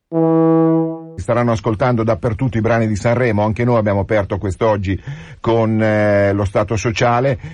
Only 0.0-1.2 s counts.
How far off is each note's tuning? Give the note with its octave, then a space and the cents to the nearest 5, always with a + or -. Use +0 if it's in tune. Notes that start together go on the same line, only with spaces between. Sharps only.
E3 -25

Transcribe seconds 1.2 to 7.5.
staranno ascoltando dappertutto i brani di Sanremo. Anche noi abbiamo aperto quest'oggi con eh, lo Stato sociale.